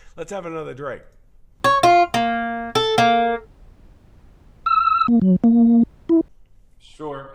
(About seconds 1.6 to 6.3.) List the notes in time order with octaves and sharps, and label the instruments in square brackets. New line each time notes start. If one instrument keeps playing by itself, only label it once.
[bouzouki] C#5
F4
A#3
A4
A#3
[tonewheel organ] E6
A#3
F#3
A#3
E4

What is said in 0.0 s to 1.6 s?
let's have another drink.